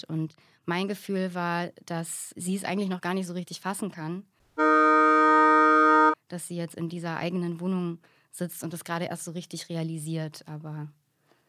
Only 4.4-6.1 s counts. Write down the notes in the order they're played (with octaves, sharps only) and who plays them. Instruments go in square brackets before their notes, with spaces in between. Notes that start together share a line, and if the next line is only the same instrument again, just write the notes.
[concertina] D#4 A#4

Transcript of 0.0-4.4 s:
Und mein Gefühl war, dass sie es eigentlich noch gar nicht so richtig fassen kann,